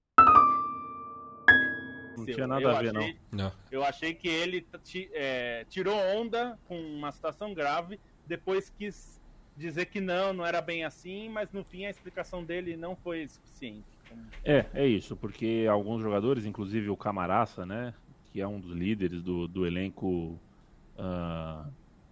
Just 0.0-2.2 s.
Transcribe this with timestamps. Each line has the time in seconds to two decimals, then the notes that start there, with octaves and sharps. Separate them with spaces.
0.18 E6
0.27 D#6
0.35 D6
1.48 G#6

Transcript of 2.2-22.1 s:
Não, não tinha nada eu a ver, achei, não. Eu achei que ele é, tirou onda com uma situação grave, depois quis dizer que não, não era bem assim, mas no fim a explicação dele não foi suficiente. É, é isso, porque alguns jogadores, inclusive o Camaraça, né, que é um dos líderes do, do elenco uh,